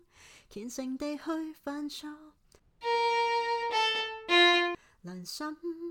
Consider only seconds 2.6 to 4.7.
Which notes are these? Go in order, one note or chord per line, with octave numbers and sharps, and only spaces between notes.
A#4
A4
F4